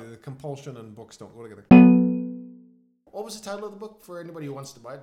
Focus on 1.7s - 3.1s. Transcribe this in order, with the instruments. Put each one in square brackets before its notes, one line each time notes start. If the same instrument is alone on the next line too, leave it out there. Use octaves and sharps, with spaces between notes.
[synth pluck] F#3 B3 A4 B4 D#7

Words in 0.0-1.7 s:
the compulsion and books don't go together.